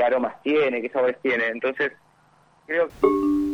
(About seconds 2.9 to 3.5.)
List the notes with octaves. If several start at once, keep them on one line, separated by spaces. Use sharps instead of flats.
D4 G4
D4